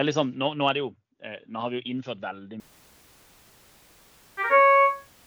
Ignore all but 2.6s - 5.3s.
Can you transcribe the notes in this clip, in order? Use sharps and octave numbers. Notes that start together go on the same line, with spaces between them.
G4
A#4
C#5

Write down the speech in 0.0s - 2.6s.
er liksom, nå, nå, er det jo, nå har vi jo innført veldig